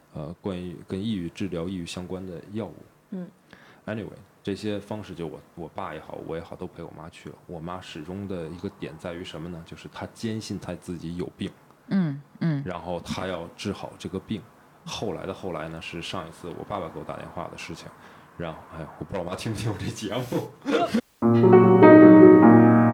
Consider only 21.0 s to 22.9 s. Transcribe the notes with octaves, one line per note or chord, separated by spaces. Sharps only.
A#2
F#3
F#4
F#3
F#3 D#4
F#3
F#3
A#2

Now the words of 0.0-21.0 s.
呃关于跟抑郁治疗抑郁相关的药物。嗯，anyway，这些方式就我我爸也好，我也好，都陪我妈去了。我妈始终的一个点在于什么呢？就是她坚信她自己有病。嗯嗯然后她要治好这个病。后来的后来呢，是上一次我爸爸给我打电话的事情。然后，哎呀，我不知道我妈听不听我这节目。